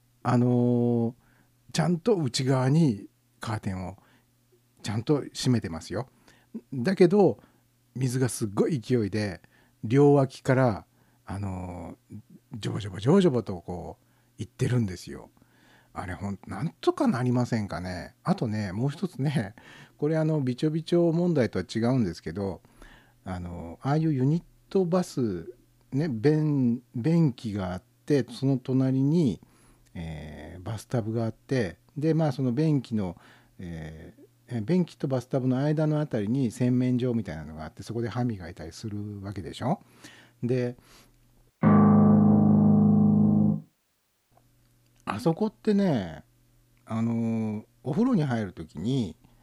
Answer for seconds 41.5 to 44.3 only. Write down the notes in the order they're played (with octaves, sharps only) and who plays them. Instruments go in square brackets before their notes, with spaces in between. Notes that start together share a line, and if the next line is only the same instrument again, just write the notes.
[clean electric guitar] D#2 G#2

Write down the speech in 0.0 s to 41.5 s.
あのーちゃんと内側にカーテンをちゃんと閉めてますよ。だけど水がすっごい勢いで両脇からあのージョボジョボジョボジョボとこういってるんですよ。あれほんなんとかなりませんかね。あとねもう一つねこれあのびちょびちょ問題とは違うんですけどあのああいうユニットバスね便便器があってその隣に、えーバスタブがあってでまあその便器の、えー便器とバスタブの間のあたりに洗面所みたいなのがあってそこで歯磨いたりするわけでしょ。で